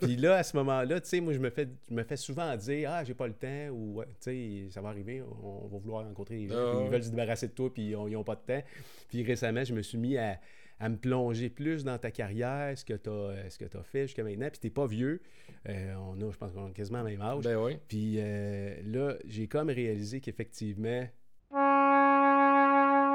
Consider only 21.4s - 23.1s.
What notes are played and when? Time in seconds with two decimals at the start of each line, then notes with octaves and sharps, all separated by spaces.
21.54 C#4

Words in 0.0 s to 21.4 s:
Puis là, à ce moment-là, tu sais, moi, je me fais, je me fais souvent dire Ah, j'ai pas le temps, ou tu sais, ça va arriver, on, on va vouloir rencontrer les gens, Ah, ils veulent se débarrasser de toi, puis ils ont, ils ont pas de temps. Puis récemment, je me suis mis à, à me plonger plus dans ta carrière, ce que tu as, fait jusqu'à maintenant. Puis t'es pas vieux. Euh, on a, je pense qu'on a quasiment le même âge. Ben oui. Puis euh, là, j'ai comme réalisé qu'effectivement,